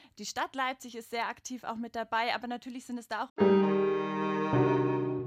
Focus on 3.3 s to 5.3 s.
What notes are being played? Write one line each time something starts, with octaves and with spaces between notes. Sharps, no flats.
G3 D#4 G#4
D#3
C3 D4 F#4